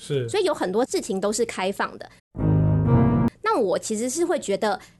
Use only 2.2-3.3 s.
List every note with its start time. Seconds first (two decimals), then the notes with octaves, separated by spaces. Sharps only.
2.38 G#1 D#2 D#3
2.86 F1 C2 A#2 C#3 E3 A#3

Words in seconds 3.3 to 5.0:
那我其实是会觉得，